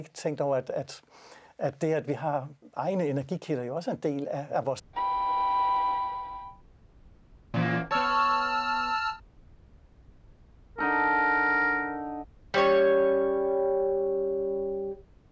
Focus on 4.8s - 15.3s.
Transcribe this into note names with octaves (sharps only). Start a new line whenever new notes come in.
G5 B5
F#2 A#2 E3 A#3
B3 C#5 A5 E6 F6
D3 D#4 A4 A#4
G3 C#4 C#5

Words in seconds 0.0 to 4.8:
ikke tænkt over, at, at, at det, at vi har egne energikilder, jo også er en del af, af vores